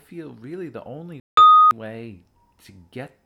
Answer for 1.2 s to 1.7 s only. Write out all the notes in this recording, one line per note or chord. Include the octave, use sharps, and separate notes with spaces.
D#6